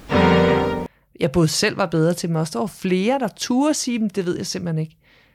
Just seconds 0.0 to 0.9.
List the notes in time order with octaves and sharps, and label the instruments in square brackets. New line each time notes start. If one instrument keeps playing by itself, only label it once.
[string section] F2 D3 G3 B3 A#4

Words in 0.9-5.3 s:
jeg både selv var bedre til, men også der var flere, der turde sige dem, det ved jeg simpelthen ikke.